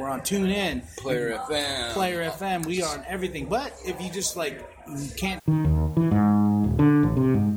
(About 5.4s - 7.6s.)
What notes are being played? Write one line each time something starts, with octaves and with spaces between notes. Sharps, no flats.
D#3
D#2
E3
G#2
D#1
D3
A1
C3
G#2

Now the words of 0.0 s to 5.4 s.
we're on TuneIn. Player FM. Player FM. We are on everything. But if you just like can't